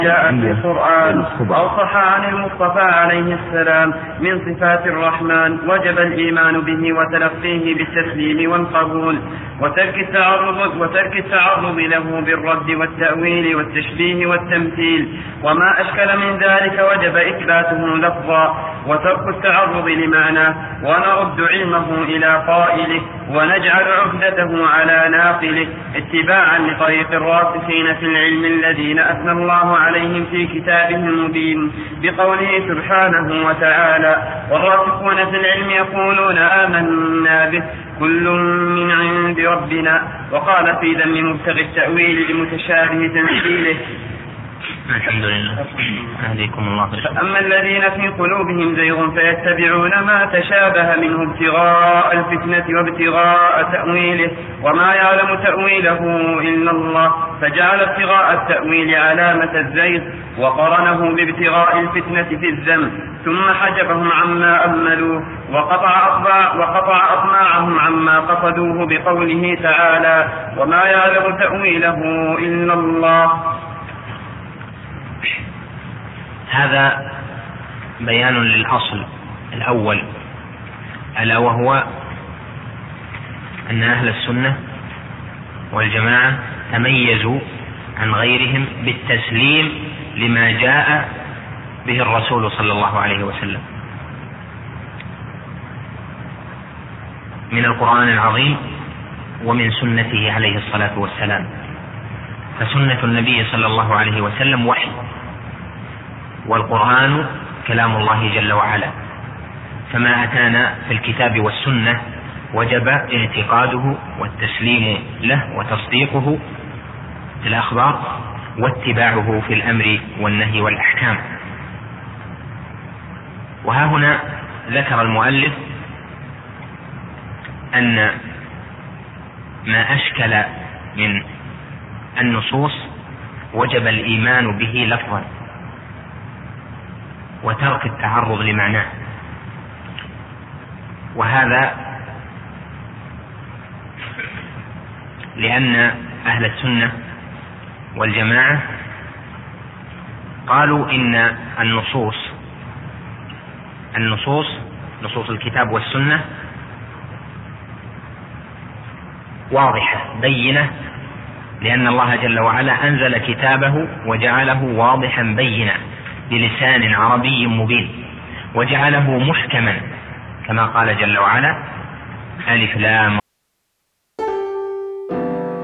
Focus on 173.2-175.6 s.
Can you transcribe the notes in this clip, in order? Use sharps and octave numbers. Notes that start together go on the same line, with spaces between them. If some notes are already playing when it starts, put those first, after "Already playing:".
A4
G4
F2 D3 F3 B3